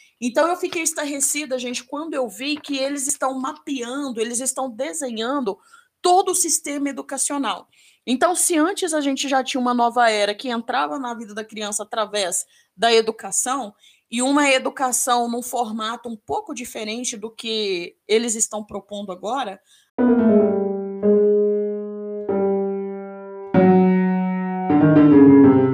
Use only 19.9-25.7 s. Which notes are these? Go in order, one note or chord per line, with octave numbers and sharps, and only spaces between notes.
B3
A#3
A3
G#3
G3
G#3
G3
F#3
D3
D#3
D3
C#3
C#3
C3